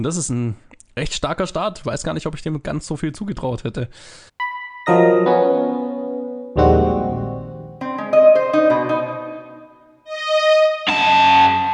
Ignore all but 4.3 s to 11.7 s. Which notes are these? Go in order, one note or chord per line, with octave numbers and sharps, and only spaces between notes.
B5
F3 F#3 A#4 D#5 A#6
B3 C#4
A#1 D#2 G3 G#3 C4 F#4
C4
G#3
D#5
C5
D#4
B2
D#4
D#5
F#2 A5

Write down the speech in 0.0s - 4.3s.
Das ist ein recht starker Start. Weiß gar nicht, ob ich dem ganz so viel zugetraut hätte.